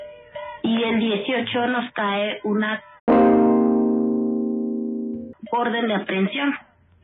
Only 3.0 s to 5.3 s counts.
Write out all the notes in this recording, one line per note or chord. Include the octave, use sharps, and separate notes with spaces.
A#3 C4 D#4 G4 C5